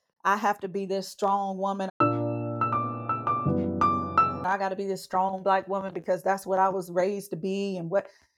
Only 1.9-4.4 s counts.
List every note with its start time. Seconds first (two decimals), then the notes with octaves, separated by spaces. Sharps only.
2.00 A#2 A#3 D4 E6
2.61 E6
2.72 D6
3.09 E6
3.27 D6
3.45 F#2 E3 G3 B3
3.81 D6
4.18 E6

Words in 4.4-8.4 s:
I got to be this strong black woman because that's what I was raised to be and what